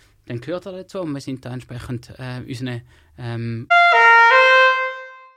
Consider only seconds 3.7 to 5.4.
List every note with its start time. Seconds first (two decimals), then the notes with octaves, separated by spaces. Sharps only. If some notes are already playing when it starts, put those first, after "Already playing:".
Already playing: F5
3.93 A#4
4.31 C5